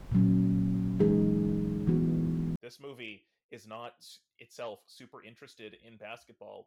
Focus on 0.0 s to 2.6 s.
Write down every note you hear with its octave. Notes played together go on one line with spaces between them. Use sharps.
A#2 F#3 C#4
E3 G#3 D#4 G#4
E3 B3 F#4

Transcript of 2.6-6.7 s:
This movie is not itself super interested in basketball.